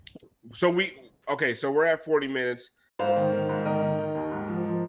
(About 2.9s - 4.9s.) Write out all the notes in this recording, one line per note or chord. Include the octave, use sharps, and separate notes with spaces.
G#2 C5 F5
D#3
D#3
G#2
D#3 A#4 D#5
D#3
D#3
D#2
G#2
F3
F3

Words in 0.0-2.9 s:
So we okay. So we're at forty minutes.